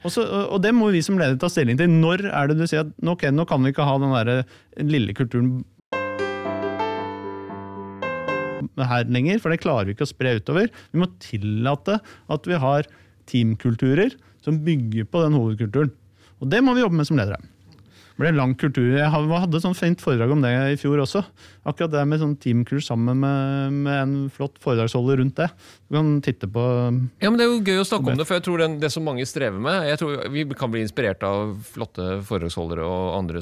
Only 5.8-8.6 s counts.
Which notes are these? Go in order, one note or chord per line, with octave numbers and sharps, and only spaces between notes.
G2 C5
G3 G4
G2 E4
G4
G3
A4
G2
G3
G2
G3
E2 C5
D3 G3 C5